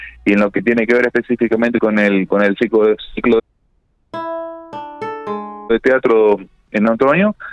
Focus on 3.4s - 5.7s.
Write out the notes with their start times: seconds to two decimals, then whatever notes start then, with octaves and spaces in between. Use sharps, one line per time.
4.14 E4
4.73 D4
5.01 A4
5.27 G#3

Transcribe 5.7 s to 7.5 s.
de teatro en otoño,